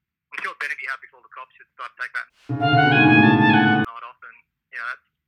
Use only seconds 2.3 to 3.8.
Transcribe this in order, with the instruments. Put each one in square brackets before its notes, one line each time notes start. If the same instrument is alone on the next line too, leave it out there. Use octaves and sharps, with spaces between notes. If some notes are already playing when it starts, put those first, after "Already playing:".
[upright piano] C#3
[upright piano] D3 [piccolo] F5
[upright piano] C#3 [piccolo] F#5
[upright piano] B2
[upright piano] G#2 [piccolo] G#5
[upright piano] A2 [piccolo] G#5
[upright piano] B2
[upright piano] A2 [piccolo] A5
[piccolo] A5
G#5
F#5